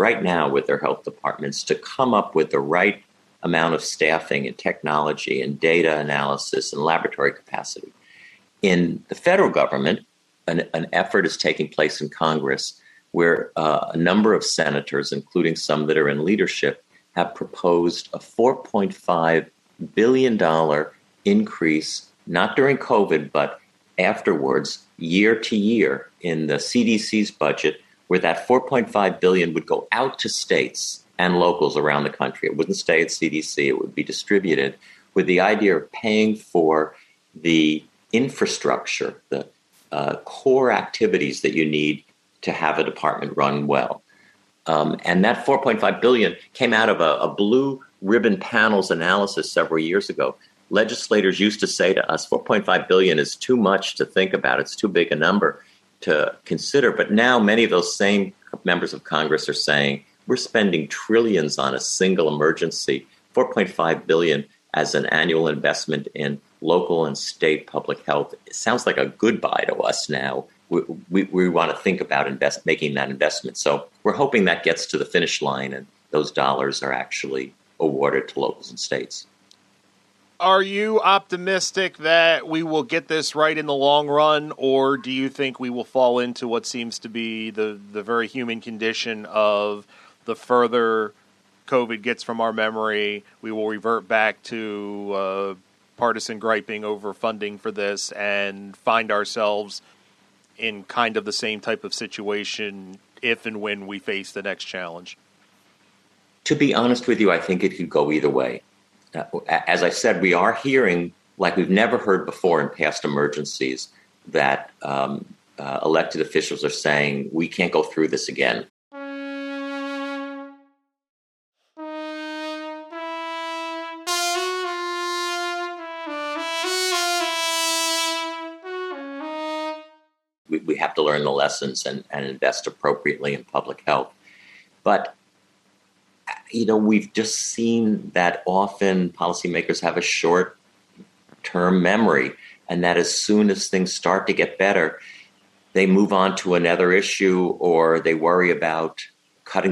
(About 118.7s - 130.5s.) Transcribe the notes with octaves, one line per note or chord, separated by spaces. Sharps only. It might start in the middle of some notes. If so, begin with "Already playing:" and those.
C#4
D#4
E4
F4
F#4
F4
E4
D4
E4
F#4
F4
E4
F#4
C#4
D#4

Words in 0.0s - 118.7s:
right now with their health departments to come up with the right amount of staffing and technology and data analysis and laboratory capacity. In the federal government, an, an effort is taking place in Congress where uh, a number of senators, including some that are in leadership, have proposed a $4.5 billion dollar increase, not during COVID, but afterwards, year to year, in the CDC's budget, where that 4.5 billion would go out to states and locals around the country. It wouldn't stay at CDC, it would be distributed with the idea of paying for the infrastructure, the uh, core activities that you need to have a department run well. Um, and that 4.5 billion came out of a, a blue ribbon panels analysis several years ago. Legislators used to say to us, 4.5 billion is too much to think about. It's too big a number to consider. But now many of those same members of Congress are saying we're spending trillions on a single emergency. 4.5 billion as an annual investment in local and state public health it sounds like a goodbye to us now. We, we, we want to think about invest, making that investment. So we're hoping that gets to the finish line and those dollars are actually awarded to locals and states. Are you optimistic that we will get this right in the long run, or do you think we will fall into what seems to be the, the very human condition of the further COVID gets from our memory, we will revert back to uh, partisan griping over funding for this and find ourselves in kind of the same type of situation if and when we face the next challenge? To be honest with you, I think it could go either way. Uh, as I said, we are hearing, like we've never heard before in past emergencies, that um, uh, elected officials are saying we can't go through this again.